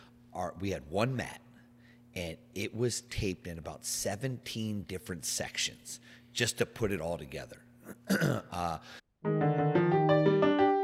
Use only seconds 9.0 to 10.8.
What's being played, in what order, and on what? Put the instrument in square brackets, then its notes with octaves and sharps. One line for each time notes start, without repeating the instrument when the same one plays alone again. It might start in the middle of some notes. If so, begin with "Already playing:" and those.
[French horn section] D#3 [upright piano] G#3
[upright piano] D3
D3
F3
G4
D5
G3
D4
G4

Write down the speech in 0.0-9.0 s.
Our, we had one mat, and it was taped in about 17 different sections just to put it all together. uh,